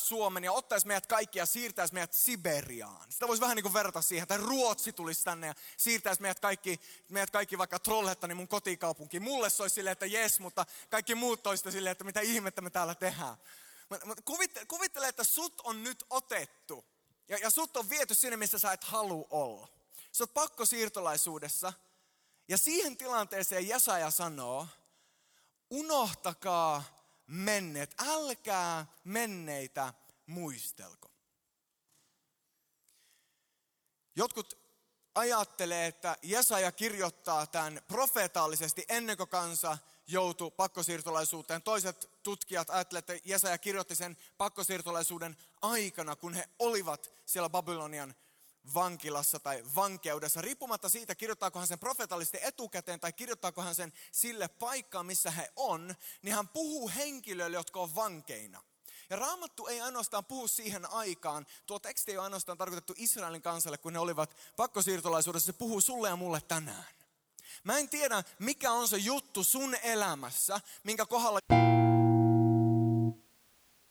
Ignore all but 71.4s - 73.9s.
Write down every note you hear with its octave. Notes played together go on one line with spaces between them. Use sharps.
A#2 E4 F5 G5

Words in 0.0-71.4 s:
Suomen ja ottaisi meidät kaikki ja siirtäisi meidät Siberiaan. Sitä voisi vähän niin kuin verrata siihen, että Ruotsi tulisi tänne ja siirtäisi meidät kaikki, meidät kaikki vaikka Trollhettani mun kotikaupunkiin. Mulle se olisi silleen, että jes, mutta kaikki muut toista silleen, että mitä ihmettä me täällä tehdään. Kuvittele, kuvittele että sut on nyt otettu ja, ja sut on viety sinne, missä sä et halua olla. Sä oot pakko siirtolaisuudessa ja siihen tilanteeseen Jesaja sanoo, unohtakaa menneet, älkää menneitä muistelko. Jotkut ajattelee, että Jesaja kirjoittaa tämän profeetallisesti ennen kuin kansa joutui pakkosiirtolaisuuteen. Toiset tutkijat ajattelevat, että Jesaja kirjoitti sen pakkosiirtolaisuuden aikana, kun he olivat siellä Babylonian vankilassa tai vankeudessa, riippumatta siitä, kirjoittaako hän sen profetallisesti etukäteen tai kirjoittaako hän sen sille paikkaan, missä he on, niin hän puhuu henkilöille, jotka on vankeina. Ja Raamattu ei ainoastaan puhu siihen aikaan, tuo teksti ei ole ainoastaan tarkoitettu Israelin kansalle, kun ne olivat pakkosiirtolaisuudessa, se puhuu sulle ja mulle tänään. Mä en tiedä, mikä on se juttu sun elämässä, minkä kohdalla